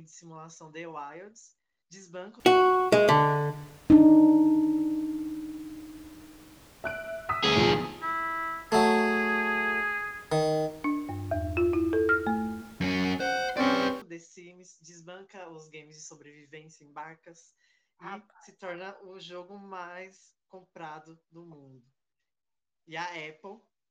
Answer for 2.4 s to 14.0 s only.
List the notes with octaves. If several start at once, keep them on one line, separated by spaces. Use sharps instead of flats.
F#4
G#3
D3
D4 D#4
E5 F#6 D7
D#6 E6 B6
D2 G#4
B1 E2 F3
E4
F#3 A3 G#4
D#3
D4
G2
E2
F4
E4
A4
F6
A3
F#2 C#4
C5 F#5
C4 C#4 B4 D5